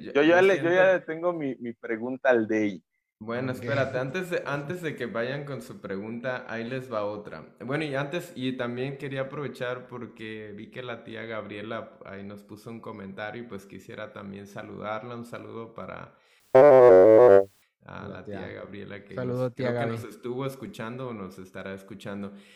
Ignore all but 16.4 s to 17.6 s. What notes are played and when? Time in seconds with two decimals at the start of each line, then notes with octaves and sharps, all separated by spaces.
16.54 C3
16.62 D3
16.71 C3
16.80 B2
16.90 F#2
17.05 A2
17.18 B2
17.28 G2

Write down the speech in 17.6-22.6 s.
a la tía, Gabriela que, Saludo, tía que nos estuvo escuchando o nos estará escuchando.